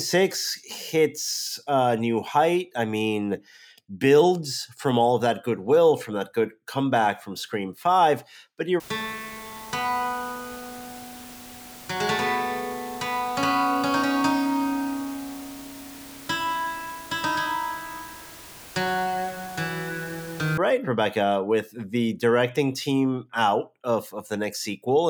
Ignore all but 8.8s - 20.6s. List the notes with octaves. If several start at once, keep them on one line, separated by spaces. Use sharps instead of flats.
A3
B3
F#3
G#3
A3
B3
B3
C#4
B3
C#4
D#4
C#4
D#4
E4
E4
D#4
E4
F#3
E3
D#3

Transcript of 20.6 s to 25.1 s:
right, Rebecca, with the directing team out of, of the next sequel